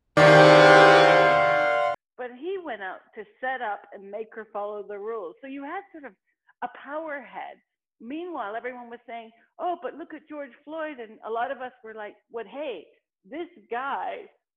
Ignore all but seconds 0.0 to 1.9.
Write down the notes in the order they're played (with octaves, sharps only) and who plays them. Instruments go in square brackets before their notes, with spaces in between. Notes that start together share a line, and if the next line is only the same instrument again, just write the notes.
[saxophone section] E2 C3 [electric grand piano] D#3 [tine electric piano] D5 [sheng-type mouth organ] F5 F#5 C6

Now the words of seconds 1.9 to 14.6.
but he went out to set up and make her follow the rules. So you had sort of a power head. Meanwhile, everyone was saying, oh, but look at George Floyd. And a lot of us were like, what, hey, this guy